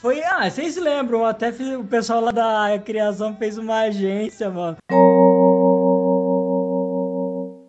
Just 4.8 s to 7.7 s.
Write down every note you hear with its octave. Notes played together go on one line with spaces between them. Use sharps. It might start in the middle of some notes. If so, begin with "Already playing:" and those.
F#3 C4 A#4 C#5 G#5 A#5